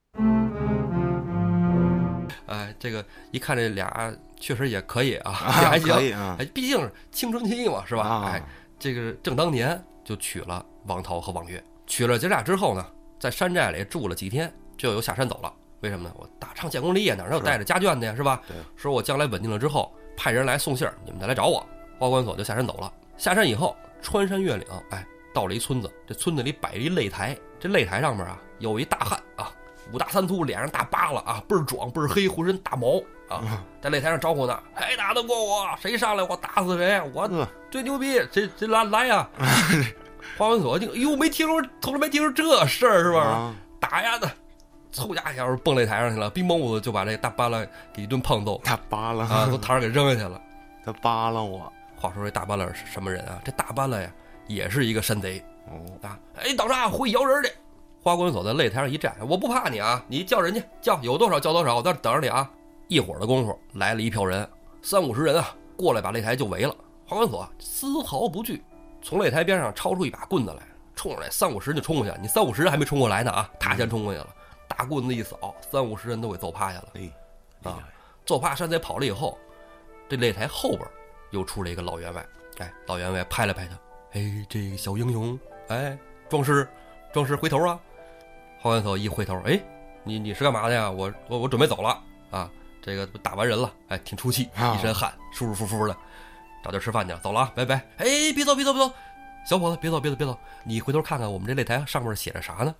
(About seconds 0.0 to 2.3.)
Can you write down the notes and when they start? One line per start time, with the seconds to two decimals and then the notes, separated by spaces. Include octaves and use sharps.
0.17 C2 C3 A3
0.54 D2 C3 G#3
0.91 D2 C3 F3
1.28 G#1 G#2 F3
1.65 F1 E2 B2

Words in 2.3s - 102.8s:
哎，这个一看这俩确实也可以啊，也还行可。以啊，哎，毕竟是青春期嘛，是吧？啊哎，这个正当年就娶了王涛和王月，娶了姐俩之后呢，在山寨里住了几天，就又下山走了。为什么呢？我大昌建功立业，哪有带着家眷的呀？是吧？对，说我将来稳定了之后，派人来送信儿，你们再来找我。花关锁就下山走了。下山以后，穿山越岭，哎，到了一村子，这村子里摆着一擂台，这擂台上面啊，有一大汉啊，五大三粗，脸上大疤了啊，倍儿壮，倍儿黑，浑身大毛啊，在擂台上招呼呢，谁打得过我？谁上来我打死谁？我呃最牛逼，谁谁来来呀？花文锁一听，哎呦，没听说，从来没听说这事儿是吧？啊，打呀的，凑家伙蹦擂台上去了，乒乓屋子就把这大巴拉给一顿胖揍大扒拉啊，从台上给扔下去了。他扒拉我，话说这大巴拉是什么人啊？这大巴拉呀，也是一个山贼哦，啊！哎，等着啊，会摇人的。花关锁在擂台上一站，我不怕你啊，你叫人家叫有多少叫多少，我在这等着你啊！一会儿的功夫，来了一票人，三五十人啊，过来把擂台就围了。花关锁丝毫不惧，从擂台边上抄出一把棍子来，冲着来三五十人就冲过去了。你三五十人还没冲过来呢啊，他先冲过去了，大棍子一扫，三五十人都给揍趴下了。哎，厉啊害，揍趴山贼跑了以后，这擂台后边又出来一个老员外，哎，老员外拍了拍他，哎，这个小英雄，哎，壮士，壮士回头啊，花关锁一回头，哎，你你是干嘛的呀？我我我准备走了啊，这个打完人了，哎，挺出气，啊一身汗，舒舒服服的，找地儿吃饭去，走了啊，拜拜。哎，别走别走别走，小伙子别走别走别走，你回头看看我们这擂台上面写着啥呢？